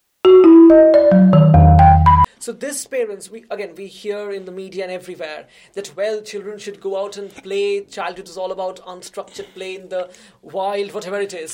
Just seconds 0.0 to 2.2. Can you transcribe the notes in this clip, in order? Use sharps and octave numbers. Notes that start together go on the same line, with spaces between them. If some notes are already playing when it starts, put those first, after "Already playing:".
F#4
E4
D#5
D5
F#3
D#3
E2
G5
B5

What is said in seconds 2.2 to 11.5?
so this parents, we again we hear in the media and everywhere that well, children should go out and play. Childhood is all about unstructured play in the wild, whatever it is.